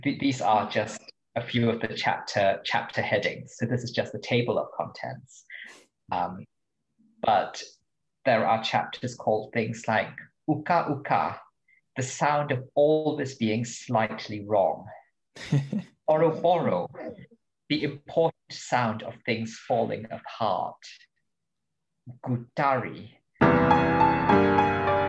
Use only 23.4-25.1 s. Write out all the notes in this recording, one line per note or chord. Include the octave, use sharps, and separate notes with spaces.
F#1 E2 C3 E3 G3
G#5
A5
G2 D3 G3 A#3 G#5
G#5
D5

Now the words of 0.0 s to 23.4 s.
Th- these are just a few of the chapter chapter headings. So this is just the table of contents. Um, but there are chapters called things like uka uka, the sound of always being slightly wrong. borrow, the important sound of things falling apart. Gutari,